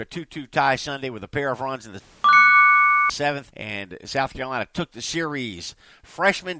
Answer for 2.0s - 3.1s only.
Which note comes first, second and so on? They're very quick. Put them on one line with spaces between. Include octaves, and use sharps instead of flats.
D6 F#6 C#7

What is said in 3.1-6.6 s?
seventh, and South Carolina took the series. Freshman